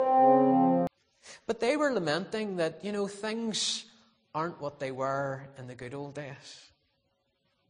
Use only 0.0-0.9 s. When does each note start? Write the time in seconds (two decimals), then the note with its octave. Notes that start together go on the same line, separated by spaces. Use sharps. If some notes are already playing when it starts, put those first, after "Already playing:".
Already playing: C4
0.16 C#3
0.46 F3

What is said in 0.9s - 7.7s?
But they were lamenting that, you know, things aren't what they were in the good old days.